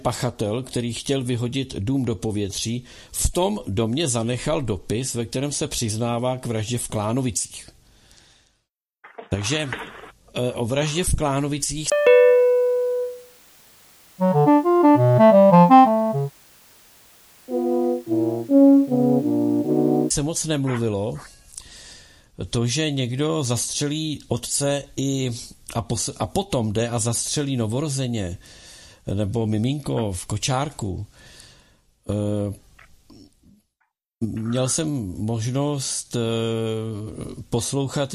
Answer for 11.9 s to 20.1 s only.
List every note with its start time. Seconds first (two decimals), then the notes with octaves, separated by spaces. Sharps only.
11.92 D5
12.07 B4
14.21 F#3
14.34 D3
14.46 D4
14.64 F4
14.83 D4
14.97 B2
15.19 A3
15.32 G3
15.52 F3
15.70 C4
15.86 A3
16.13 C#3
17.50 B3 F4 B4
18.08 A#2 E4
18.50 C#4
18.89 C#3 B3
19.22 A#2 D4
19.64 D3 B3 D#4 F#4